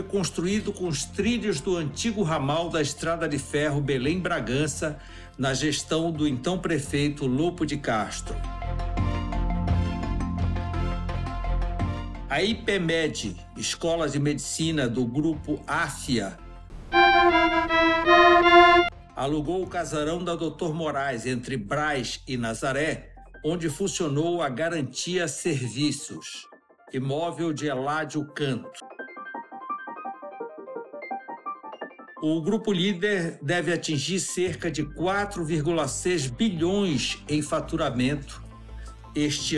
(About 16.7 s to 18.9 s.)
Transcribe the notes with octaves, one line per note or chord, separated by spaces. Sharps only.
F4 G5
F4
E4 F5
E4
E4 E5
F4 D#5
F4 F5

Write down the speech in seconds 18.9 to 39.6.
alugou o casarão da Doutor Moraes entre Braz e Nazaré, onde funcionou a Garantia Serviços, imóvel de Eládio Canto. O grupo líder deve atingir cerca de 4,6 bilhões em faturamento este